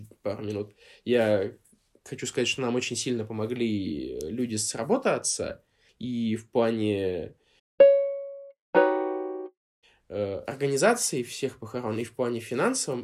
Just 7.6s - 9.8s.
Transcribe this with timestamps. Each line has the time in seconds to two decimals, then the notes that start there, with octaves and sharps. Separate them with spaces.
7.80 C#5
8.75 D#4 F#4 G4 B4 C#5